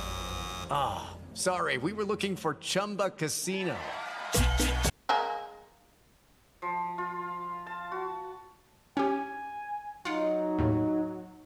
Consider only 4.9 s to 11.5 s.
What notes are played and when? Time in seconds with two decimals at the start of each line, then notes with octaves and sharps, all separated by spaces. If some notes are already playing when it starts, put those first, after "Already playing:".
5.09 G#3 A#3 A#4
6.62 F3
6.98 F4
7.66 A5
7.92 F#4
8.97 C#4 G4 G#5
10.05 F#3 D#4 F4 F#5
10.58 D#2 A2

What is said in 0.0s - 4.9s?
Ah, oh, sorry, we were looking for Chumba Casino.